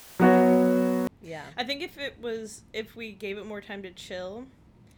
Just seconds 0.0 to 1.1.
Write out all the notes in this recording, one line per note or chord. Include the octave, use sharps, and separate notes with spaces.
F#3 B3 F#4 C#5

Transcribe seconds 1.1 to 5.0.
Yeah. I think if it was if we gave it more time to chill,